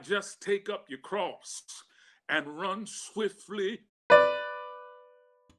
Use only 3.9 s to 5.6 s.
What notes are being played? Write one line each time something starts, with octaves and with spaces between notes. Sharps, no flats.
B4 D5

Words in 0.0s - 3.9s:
just take up your cross and run swiftly